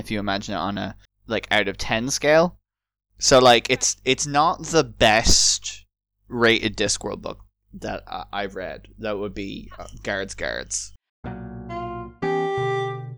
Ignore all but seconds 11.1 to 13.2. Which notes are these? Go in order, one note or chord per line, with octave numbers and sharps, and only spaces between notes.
B1 A#2 F#3
F4
E3 B3 C#4 G4
B2 D3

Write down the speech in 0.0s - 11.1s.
if you imagine it on a like out of 10 scale. So like it's it's not the best rated Discworld book that I- I've read. That would be uh, Guards Guards.